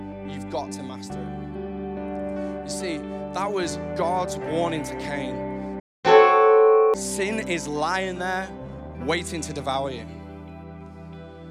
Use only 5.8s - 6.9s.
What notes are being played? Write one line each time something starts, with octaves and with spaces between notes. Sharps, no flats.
C4 F#4 A4 C#5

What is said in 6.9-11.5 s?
Sin is lying there, waiting to devour you.